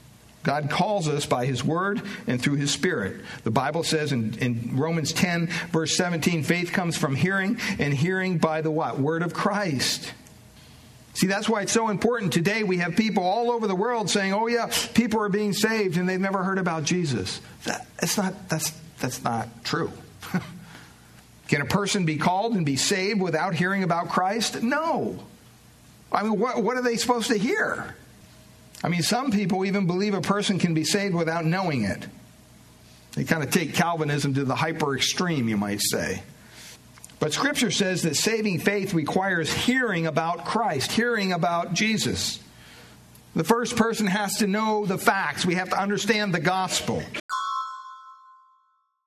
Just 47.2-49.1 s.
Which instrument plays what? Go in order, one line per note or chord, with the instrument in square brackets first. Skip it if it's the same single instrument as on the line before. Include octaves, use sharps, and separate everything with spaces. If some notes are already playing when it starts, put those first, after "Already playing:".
[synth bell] C6 C#6 E6 F#6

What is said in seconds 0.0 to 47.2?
God calls us by His Word and through His Spirit. The Bible says in, in, Romans 10, verse 17, faith comes from hearing, and hearing by the what? Word of Christ. See, that's why it's so important. Today we have people all over the world saying, oh, yeah, people are being saved and they've never heard about Jesus. That, that's, not, that's, that's not true. Can a person be called and be saved without hearing about Christ? No. I mean, what, what are they supposed to hear? I mean, some people even believe a person can be saved without knowing it. They kind of take Calvinism to the hyper extreme, you might say. But Scripture says that saving faith requires hearing about Christ, hearing about Jesus. The first person has to know the facts. We have to understand the gospel.